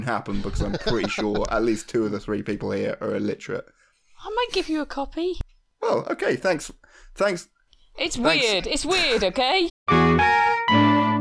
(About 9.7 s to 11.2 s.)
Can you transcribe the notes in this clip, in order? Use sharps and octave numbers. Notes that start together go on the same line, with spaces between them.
E2 F#4 G#4 D6
A#4 G#5
A2 D4 B5